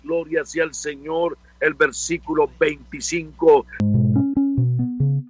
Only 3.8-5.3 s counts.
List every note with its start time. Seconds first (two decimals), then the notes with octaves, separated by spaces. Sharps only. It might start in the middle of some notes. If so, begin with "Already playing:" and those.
Already playing: G#2
3.94 B2
4.16 C#4
4.37 C#4
4.57 B2
4.79 B3
5.00 C#3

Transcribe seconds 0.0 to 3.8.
gloria sea al Señor el versículo 25